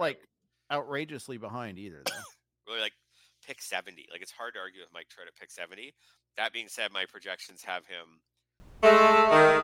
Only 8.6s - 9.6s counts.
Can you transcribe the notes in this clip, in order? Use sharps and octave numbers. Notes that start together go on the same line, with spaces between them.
G#3 A3
D#3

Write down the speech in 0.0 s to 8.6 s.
like outrageously behind either. Though. Really like pick 70. Like it's hard to argue with Mike Trout at pick 70. That being said, my projections have him